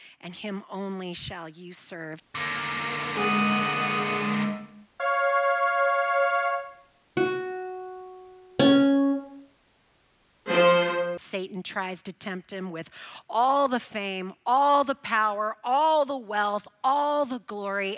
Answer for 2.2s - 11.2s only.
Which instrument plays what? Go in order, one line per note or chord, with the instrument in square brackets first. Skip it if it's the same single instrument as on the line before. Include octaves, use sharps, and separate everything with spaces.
[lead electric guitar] D3 A#3
[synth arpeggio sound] G#3 [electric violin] F#5 D#6
[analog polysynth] C#5 F5
[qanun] F#4
C#4
[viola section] F3 C5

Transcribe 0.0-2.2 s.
and him only shall you serve.